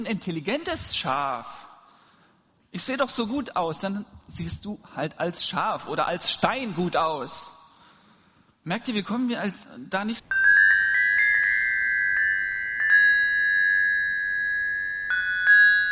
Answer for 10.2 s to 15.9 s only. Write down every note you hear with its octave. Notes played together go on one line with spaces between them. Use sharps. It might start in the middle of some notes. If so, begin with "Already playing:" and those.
G6
G#6
A6
A#6
B6
C7
A#6
B6
A6
A6
G#6
F#6
G#6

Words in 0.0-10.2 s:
du ein intelligentes Schaf ich sehe doch so gut aus, dann siehst du halt als Schaf oder als Stein gut aus. Merkt ihr, wir kommen wir als, da nicht